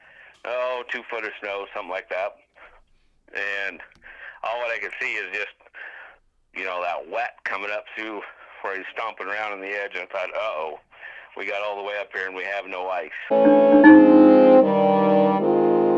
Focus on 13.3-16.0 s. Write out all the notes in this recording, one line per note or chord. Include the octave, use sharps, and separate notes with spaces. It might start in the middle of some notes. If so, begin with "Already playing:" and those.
Already playing: E3 A3 C#4
D4
D4
F3 G#3 C4 D#4
G2 D#3 G3
D#3 G#3 C4 F4